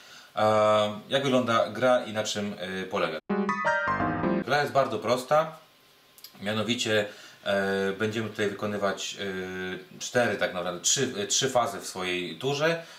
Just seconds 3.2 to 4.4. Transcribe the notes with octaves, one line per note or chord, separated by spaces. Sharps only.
G3 G#3 F#4
B5 C#6 D#6 A6 B6
D5 D#5 A#5 F6 G6 A#6
G1 C6
G#1 E2 D#4 F5
F3 G3 A3 C4 E4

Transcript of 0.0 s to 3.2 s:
E, jak wygląda gra i na czym e, polega?